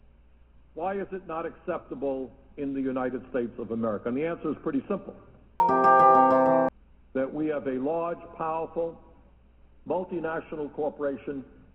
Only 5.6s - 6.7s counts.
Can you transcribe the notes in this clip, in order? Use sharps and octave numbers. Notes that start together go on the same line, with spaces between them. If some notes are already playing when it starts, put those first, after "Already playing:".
Already playing: F3 A#4
C3 G4
C3 G4
E3 G4
C3
C3
E3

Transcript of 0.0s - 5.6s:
why is it not acceptable in the United States of America? And the answer is pretty simple.